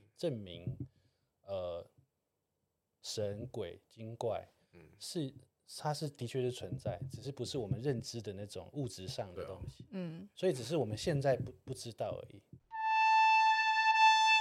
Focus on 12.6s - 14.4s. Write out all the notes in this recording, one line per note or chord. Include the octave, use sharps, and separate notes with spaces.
A5
A5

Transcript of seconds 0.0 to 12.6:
证明。呃，神鬼精怪，嗯，是它是的确是存在，只是不是我们认知的那种物质上的东西，嗯，所以只是我们现在不不知道而已，